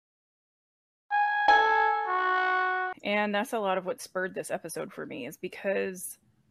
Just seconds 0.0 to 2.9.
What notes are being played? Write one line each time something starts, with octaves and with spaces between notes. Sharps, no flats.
G#5
A4 G#5
F#4